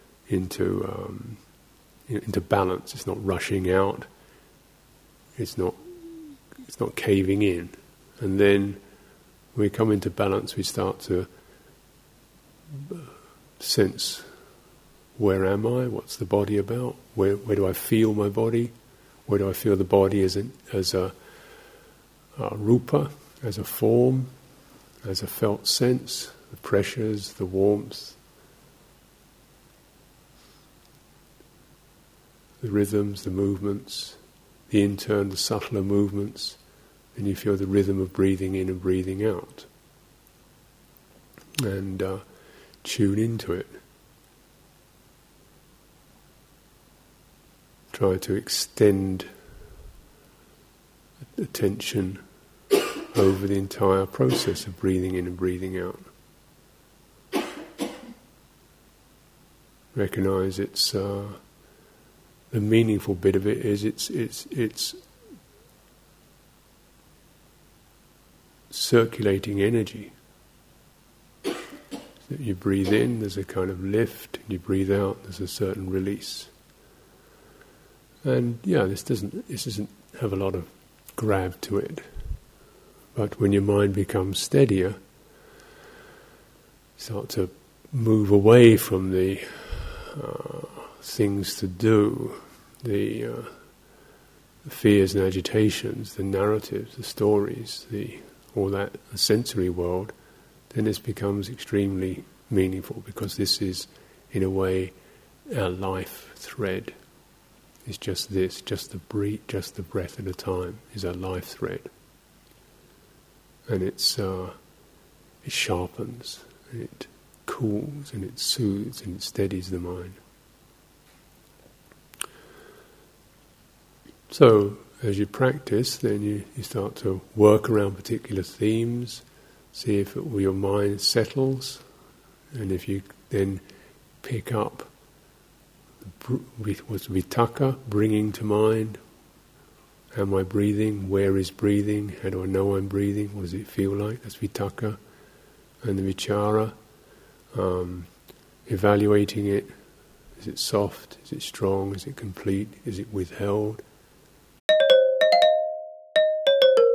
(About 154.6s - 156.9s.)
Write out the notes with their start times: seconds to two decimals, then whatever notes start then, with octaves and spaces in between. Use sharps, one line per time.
154.69 D#5
154.80 C#5
154.90 C5
155.21 D#5
155.32 F5
155.42 D#5
156.16 D#5
156.47 C#5
156.62 C5
156.77 A#4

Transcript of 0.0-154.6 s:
into, um, into balance. It's not rushing out. It's not, it's not caving in. And then when we come into balance, we start to sense where am I? What's the body about? Where, where do I feel my body? Where do I feel the body as, a as a, a rupa, as a form, as a felt sense, the pressures, the warmth, the rhythms, the movements, the intern, the subtler movements, and you feel the rhythm of breathing in and breathing out. And uh, tune into it. try to extend attention over the entire process of breathing in and breathing out. Recognize it's uh, the meaningful bit of it is it's it's it's circulating energy. You breathe in, there's a kind of lift, and you breathe out, there's a certain release. And yeah, this doesn't this doesn't have a lot of grab to it. But when your mind becomes steadier, start to move away from the uh, things to do, the, uh, fears and agitations, the narratives, the stories, the all that the sensory world, then this becomes extremely meaningful because this is, in a way, our life thread is just this, just the breath, just the breath at a time is our life thread, and it's uh, it sharpens, and it cools, and it soothes, and it steadies the mind. So as you practice, then you, you start to work around particular themes, see if it, your mind settles, and if you then pick up what's vitaka, bringing to mind. Am I breathing? Where is breathing? How do I know I'm breathing? What does it feel like? That's vitaka. And the vichara, um, evaluating it. Is it soft? Is it strong? Is it complete? Is it withheld?